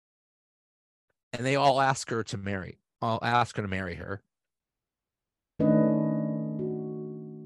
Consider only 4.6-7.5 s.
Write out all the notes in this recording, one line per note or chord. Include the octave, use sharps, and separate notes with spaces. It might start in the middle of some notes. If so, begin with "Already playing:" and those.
D#3 A3 C#4 D4 B4 D#5
F#4